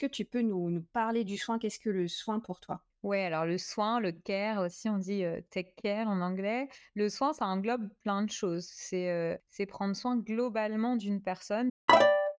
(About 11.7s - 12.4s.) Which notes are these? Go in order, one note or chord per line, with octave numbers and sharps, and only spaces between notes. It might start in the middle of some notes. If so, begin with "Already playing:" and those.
D5 E5 G5 B5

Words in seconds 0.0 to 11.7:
que tu peux nous, parler du soin? Qu'est-ce que le soin pour toi? Oui, alors le soin, le care aussi, on dit take care en anglais. Le soin, ça englobe plein de choses. C'est prendre soin globalement d'une personne